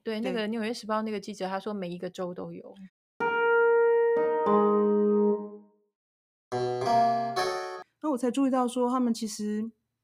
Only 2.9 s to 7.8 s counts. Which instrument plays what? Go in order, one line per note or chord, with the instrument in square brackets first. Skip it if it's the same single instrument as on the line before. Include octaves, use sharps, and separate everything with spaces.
[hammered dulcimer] A#4
D#4
G#3
[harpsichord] B2
C3 A#3
F#4 A4 C#5 D#5 G5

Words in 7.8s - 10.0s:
那我才注意到说，他们其实